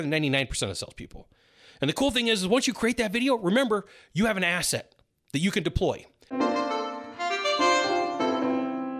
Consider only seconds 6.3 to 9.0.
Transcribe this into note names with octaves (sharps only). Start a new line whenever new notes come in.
C4
A#3 D4 C5
C5
A4
F4
G4
D5
D4 F4 C5
G4
D4 F4
C4 E4 A4
C4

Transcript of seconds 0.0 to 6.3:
than 99% of salespeople. And the cool thing is, is once you create that video, remember, you have an asset that you can deploy.